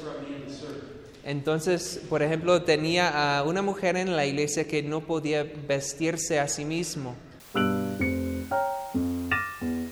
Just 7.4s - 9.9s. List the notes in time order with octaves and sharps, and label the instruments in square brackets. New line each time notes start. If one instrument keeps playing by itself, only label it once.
[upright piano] G2 B2 E6 F#6 D7 F#7
F1 C4 C#7
C#5 G5 A#5 F6
F2
D6 F6 A6 A#6 D#7 E7
E2